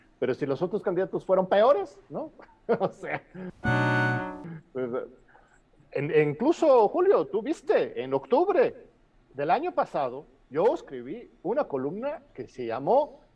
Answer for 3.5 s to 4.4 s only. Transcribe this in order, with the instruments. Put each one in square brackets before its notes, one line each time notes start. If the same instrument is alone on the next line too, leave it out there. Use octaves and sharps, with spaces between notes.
[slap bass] B2 A3 [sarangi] F#3 [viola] D4 D#4 [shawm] F#5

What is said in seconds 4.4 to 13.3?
pues, incluso, Julio, tú viste, en octubre del año pasado, yo escribí una columna que se llamó